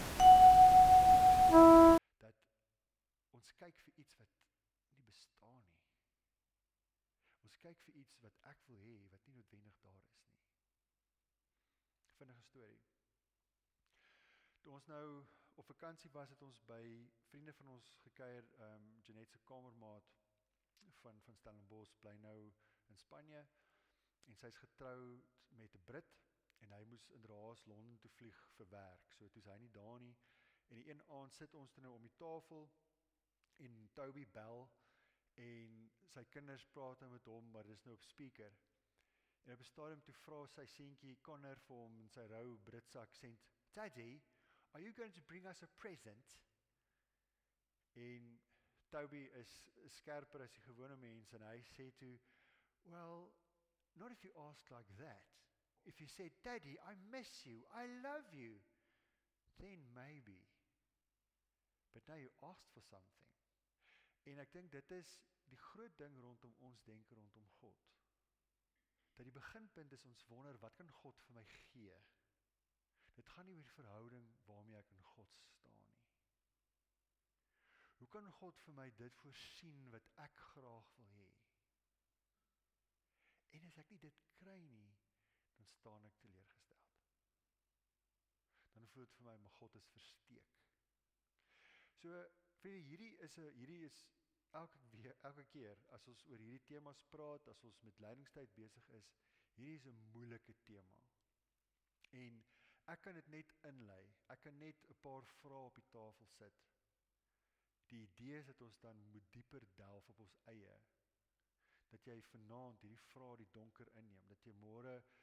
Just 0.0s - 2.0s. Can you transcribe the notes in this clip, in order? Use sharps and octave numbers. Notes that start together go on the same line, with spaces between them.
F#5
E4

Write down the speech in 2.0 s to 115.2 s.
dat Ons kyk vir iets wat nie bestaan nie. Ons kyk vir iets wat ek wil hê wat nie noodwendig daar is nie. Vinnige storie. Toe ons nou op vakansie was, het ons by vriende van ons gekuier, ehm um, Janet se kamermaat van van Stellenbosch bly nou in Spanje en sy's getroud met 'n Brit en hy moes in Raas Londen toe vlieg vir werk. So toe's hy nie daar nie en die een aand sit ons toe nou om die tafel en Toby bel en sy kinders praat nou met hom, maar dis nou op speaker. En op 'n stadium toe vra sy seentjie Connor vir hom in sy rou Britse aksent, "Daddy, are you going to bring us a present?" En Toby is skerper as die gewone mens en hy sê toe, "Well, not if you ask like that. If you say, "Daddy, I miss you. I love you." Then maybe. But now you asked for something. En ek dink dit is die groot ding rondom ons denke rondom God. Dat die beginpunt is ons wonder wat kan God vir my gee? Dit gaan nie oor die verhouding waarmee ek in God staan nie. Hoe kan God vir my dit voorsien wat ek graag wil hê? En as ek nie dit kry nie, dan staan ek teleurgesteld. Dan voel dit vir my my God is versteek. So vir hierdie is 'n hierdie is elke weer elke keer as ons oor hierdie temas praat, as ons met leidingstyd besig is, hierdie is 'n moeilike tema. En ek kan dit net inlei. Ek kan net 'n paar vrae op die tafel sit. Die idee is dat ons dan moet dieper delf op ons eie. Dat jy vanaand hierdie vrae die donker inneem, dat jy môre